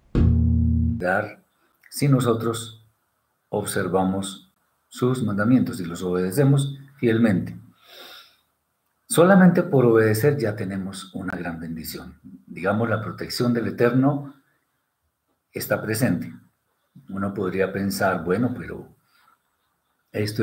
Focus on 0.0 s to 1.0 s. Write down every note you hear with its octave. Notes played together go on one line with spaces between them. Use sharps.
E2 A#2